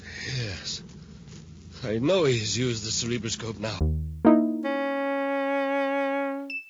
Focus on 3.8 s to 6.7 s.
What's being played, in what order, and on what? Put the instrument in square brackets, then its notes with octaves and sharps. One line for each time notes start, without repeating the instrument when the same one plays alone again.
[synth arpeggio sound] D#2
A#3 D#4 E4
[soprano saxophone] C#4
[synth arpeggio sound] E7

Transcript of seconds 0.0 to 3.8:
Yes. I know he's used the cerebroscope now.